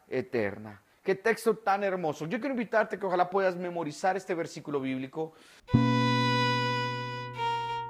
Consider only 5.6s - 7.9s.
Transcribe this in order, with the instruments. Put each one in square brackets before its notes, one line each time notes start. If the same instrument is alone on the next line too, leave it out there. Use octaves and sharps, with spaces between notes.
[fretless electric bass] B2 A#3 C#4 [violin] B4
[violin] A#4